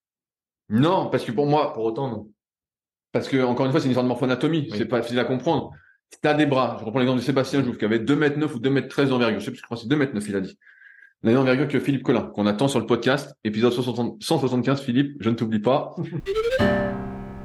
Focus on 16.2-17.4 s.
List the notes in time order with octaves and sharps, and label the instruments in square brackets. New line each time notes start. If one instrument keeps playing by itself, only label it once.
[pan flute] G4
A4
A#4
C5
[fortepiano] C2 A#2 G3 [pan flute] D5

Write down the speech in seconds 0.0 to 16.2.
Non, parce que pour moi, Pour autant non. Parce que, encore une fois, c'est une histoire de morphoanatomie. Oui. C'est pas facile à comprendre. Si t'as des bras, je reprends l'exemple de Sébastien Jouve, qui avait 2 mètres 9 ou 2 mètres 13 d'envergure. Je sais plus, je crois que c'est 2 mètres 9, il a dit. La même envergure que Philippe Collin, qu'on attend sur le podcast. Épisode 60 175, Philippe, je ne t'oublie pas.